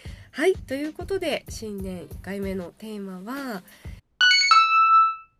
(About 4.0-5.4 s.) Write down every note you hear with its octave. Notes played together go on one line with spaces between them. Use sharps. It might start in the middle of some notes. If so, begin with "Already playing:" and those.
F#6
C#7
C#7
E6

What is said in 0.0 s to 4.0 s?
はい。ということで新年1回目のテーマは